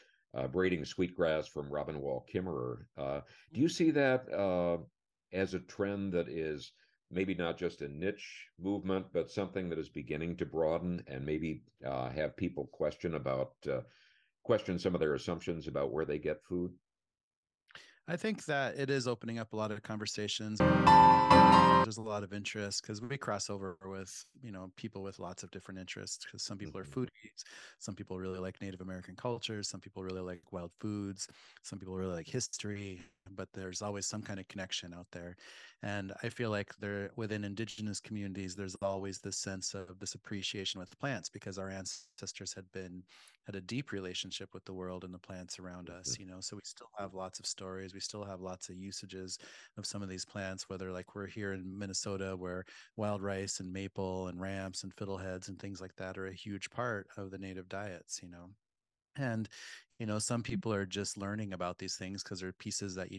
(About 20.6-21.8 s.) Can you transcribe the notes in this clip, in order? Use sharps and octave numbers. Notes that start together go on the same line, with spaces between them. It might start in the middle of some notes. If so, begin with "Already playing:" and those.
Already playing: F2 C3 D#3 G3 C4
A5 B5
F2 C3 D#3 G3 C4 A5 B5
A#5 C6